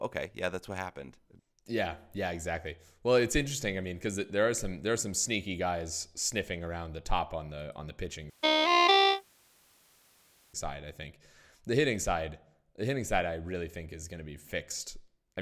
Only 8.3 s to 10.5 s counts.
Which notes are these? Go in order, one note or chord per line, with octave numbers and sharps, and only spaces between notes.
D#4
F4
G4